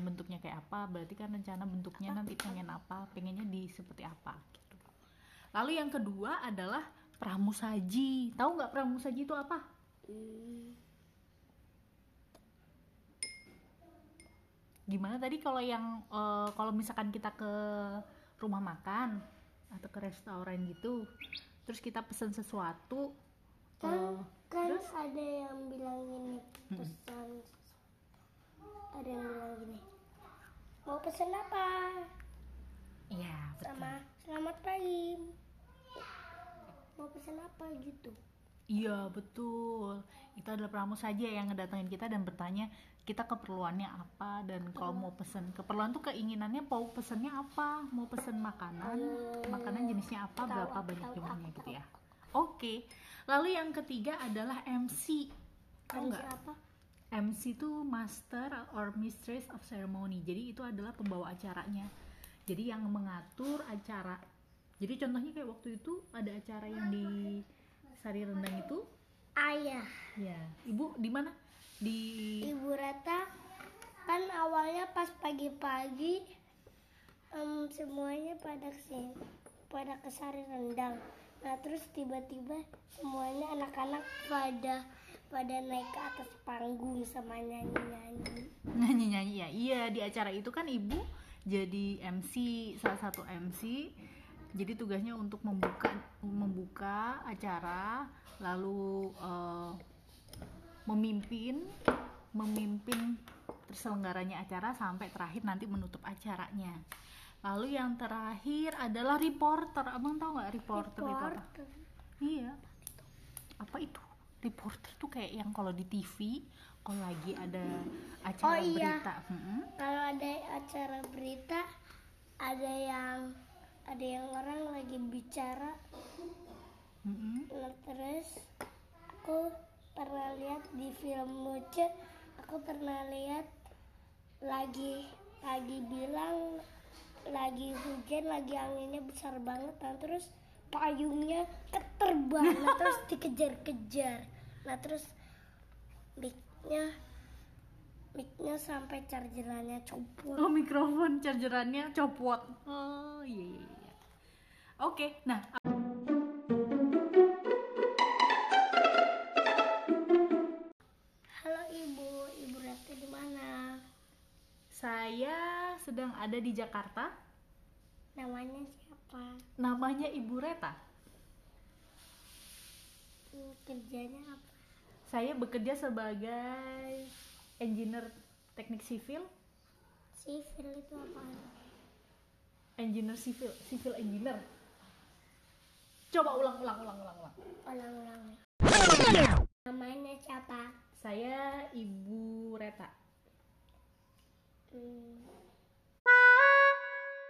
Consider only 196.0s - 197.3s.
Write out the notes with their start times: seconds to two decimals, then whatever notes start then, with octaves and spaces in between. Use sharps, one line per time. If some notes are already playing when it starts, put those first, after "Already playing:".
196.07 B4
196.40 C#5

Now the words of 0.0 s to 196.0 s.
bentuknya kayak apa berarti kan rencana bentuknya nanti pengen apa pengennya di seperti apa gitu. Lalu yang kedua adalah pramusaji. Tahu nggak pramusaji itu apa? Gimana tadi kalau yang eh, kalau misalkan kita ke rumah makan atau ke restoran gitu terus kita pesen sesuatu kan eh, kan ada yang bilang gini pesan ada yang bilang gini mau pesan apa? Iya betul. Sama selamat pagi. Mau pesan apa? gitu. Iya betul. Itu adalah pramusaja yang ngedatengin kita dan bertanya kita keperluannya apa? Dan kalau mau pesen keperluan tuh keinginannya mau pesennya apa, mau pesen makanan, makanan jenisnya apa, Tahu, berapa banyak jumlahnya? gitu ya. Oke. Lalu yang ketiga adalah MC. Tahu MC nggak? apa MC itu Master or Mistress of Ceremony. Jadi itu adalah pembawa acaranya. Jadi yang mengatur acara. Jadi contohnya kayak waktu itu ada acara yang di Sari Rendang itu ayah Ya, ibu di mana? Di ibu Rata kan awalnya pas pagi-pagi em, semuanya pada ke sini pada kesari rendang nah terus tiba-tiba semuanya anak-anak pada pada naik ke atas panggung sama nyanyi-nyanyi nyanyi-nyanyi ya. Iya, di acara itu kan ibu jadi MC, salah satu MC. Jadi tugasnya untuk membuka membuka acara, lalu eh, memimpin memimpin terselenggaranya acara sampai terakhir nanti menutup acaranya. Lalu yang terakhir adalah reporter. Abang tahu nggak reporter, itu apa? Reporter. Iya. Reporter tuh kayak yang kalau di TV, kalau lagi ada acara Oh, iya. berita, mm-mm. kalau ada acara berita ada yang ada yang orang lagi bicara. Nah, terus aku pernah lihat di film lucu aku pernah lihat lagi lagi bilang lagi hujan lagi anginnya besar banget nah terus payungnya keterbang terus dikejar-kejar nah terus micnya micnya sampai chargerannya copot. Oh mikrofon chargerannya copot. Oh iya iya, iya. oke okay, nah. Halo ibu. Ibu Rati di mana? Saya sedang ada di Jakarta. Namanya siapa? Namanya ibu Reta. Hmm, kerjanya apa? Saya bekerja sebagai engineer teknik sipil, Sipil itu apa? engineer sipil, civil engineer. Coba ulang, ulang, ulang, ulang, ulang. Ulang-ulang. Namanya siapa? Saya Ibu Reta. Hmm.